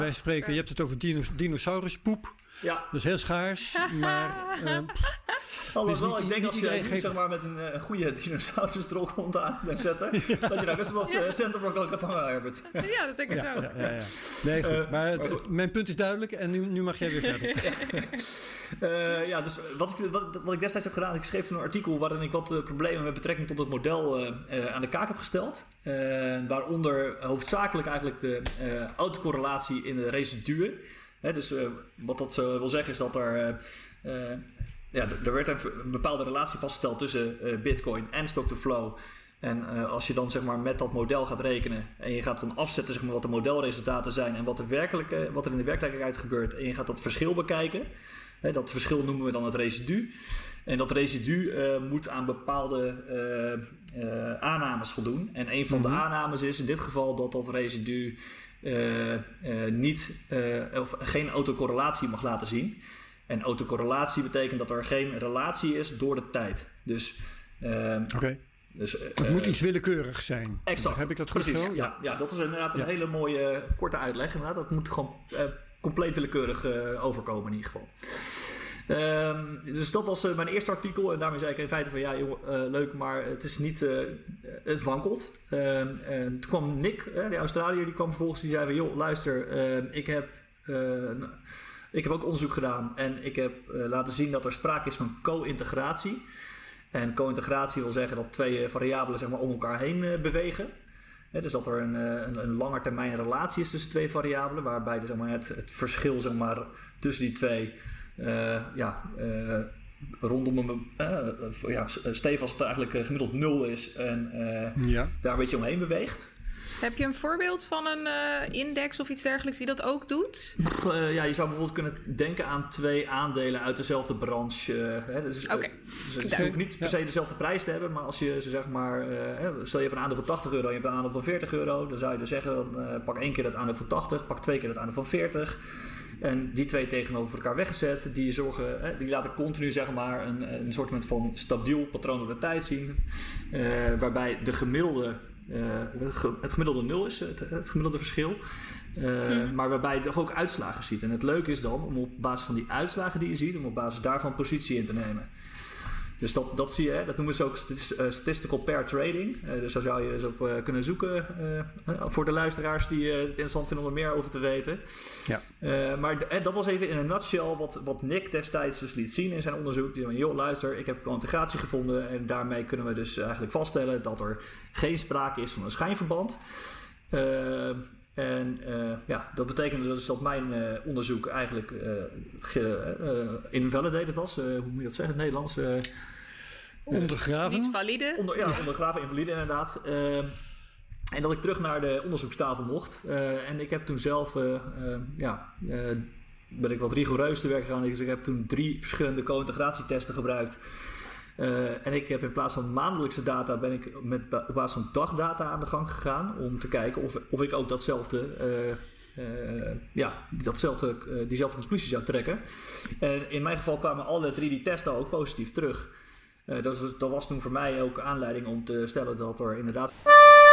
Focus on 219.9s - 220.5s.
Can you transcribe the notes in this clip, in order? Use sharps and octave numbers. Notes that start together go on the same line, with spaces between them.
D5